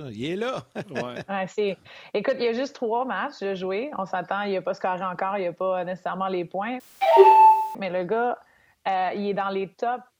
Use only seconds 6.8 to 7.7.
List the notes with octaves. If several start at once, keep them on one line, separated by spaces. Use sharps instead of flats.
G5
E5
A#5
G4
A5